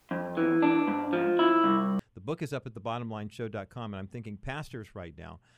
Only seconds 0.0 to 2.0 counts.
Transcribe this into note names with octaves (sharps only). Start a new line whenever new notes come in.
F2
E3
D4
G#2
F3
E4
C2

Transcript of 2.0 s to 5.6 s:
The book is up at thebottomlineshow.com, and I'm thinking pastors right now.